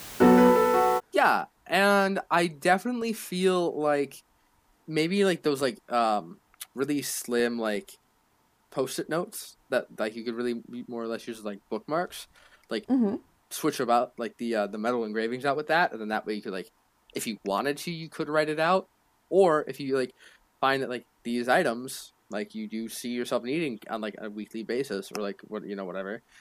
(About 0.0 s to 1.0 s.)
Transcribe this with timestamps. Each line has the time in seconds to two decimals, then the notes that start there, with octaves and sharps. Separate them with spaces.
0.20 F#3 B3 F#4 A4
0.38 B4
0.56 A4
0.74 F#4